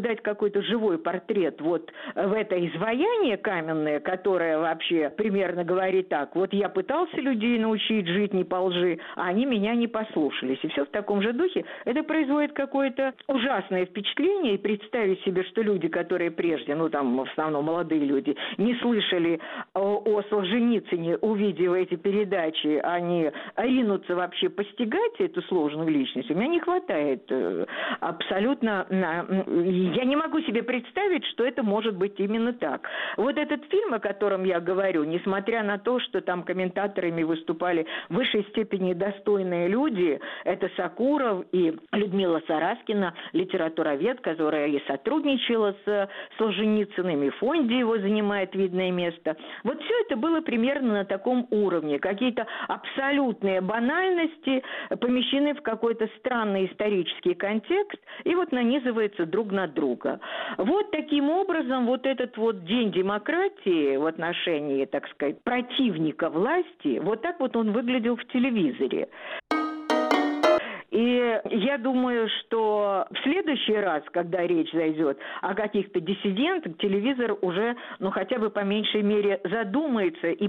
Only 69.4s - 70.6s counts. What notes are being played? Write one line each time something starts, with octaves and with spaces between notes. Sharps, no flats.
D#4
B3 D#4
D4 F#4
E4 F4 D#5